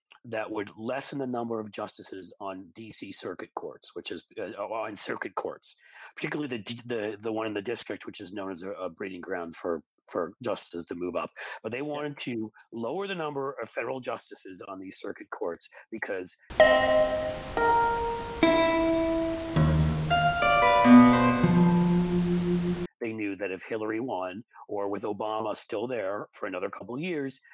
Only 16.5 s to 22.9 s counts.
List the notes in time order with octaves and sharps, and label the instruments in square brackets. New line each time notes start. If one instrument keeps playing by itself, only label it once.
[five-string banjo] C4 [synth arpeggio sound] D#5
[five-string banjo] A#4
[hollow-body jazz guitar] E4
D#2
[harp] F5
D5
B4
B2
C5
[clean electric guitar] F3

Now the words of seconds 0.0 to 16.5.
that would lessen the number of justices on DC circuit courts, which is uh, on circuit courts, particularly the the the one in the district, which is known as a, a breeding ground for for justices to move up. But they wanted to lower the number of federal justices on these circuit courts because